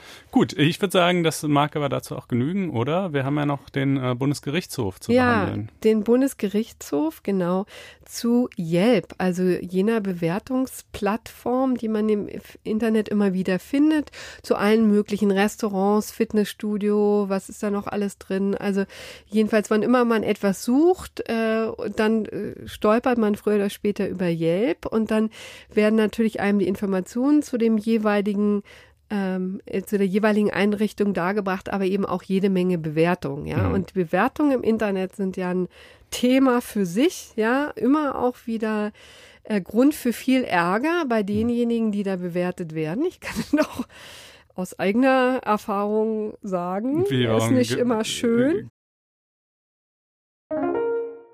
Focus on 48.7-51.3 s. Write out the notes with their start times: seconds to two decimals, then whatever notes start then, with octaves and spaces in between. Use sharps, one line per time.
50.51 D#4
50.57 C#4
50.63 F4
50.69 G#4
50.74 A#4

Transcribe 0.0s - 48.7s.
Gut, ich würde sagen, das mag aber dazu auch genügen, oder? Wir haben ja noch den äh, Bundesgerichtshof zu ja, behandeln. Ja, den Bundesgerichtshof, genau, zu Yelp, also jener Bewertungsplattform, die man im Internet immer wieder findet, zu allen möglichen Restaurants, Fitnessstudio, was ist da noch alles drin? Also jedenfalls, wann immer man etwas sucht, äh, dann äh, stolpert man früher oder später über Yelp und dann werden natürlich einem die Informationen zu dem jeweiligen ähm, zu der jeweiligen Einrichtung dargebracht, aber eben auch jede Menge Bewertungen, ja. Mhm. Und Bewertungen im Internet sind ja ein Thema für sich, ja, immer auch wieder äh, Grund für viel Ärger bei denjenigen, die da bewertet werden. Ich kann noch aus eigener Erfahrung sagen. Wie, ist nicht immer schön.